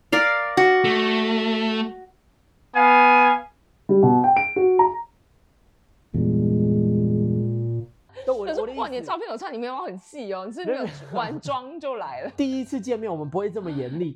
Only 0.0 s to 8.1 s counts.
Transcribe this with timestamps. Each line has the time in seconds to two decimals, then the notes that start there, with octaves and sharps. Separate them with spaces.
0.12 A#4 D5 F5
0.57 F#4
0.84 A3
2.75 B3 F5 G#5
3.89 G3
4.03 B2
4.24 G5
4.37 D7
4.56 F#4
4.79 A#5
6.14 E2 G2 A#2 G#3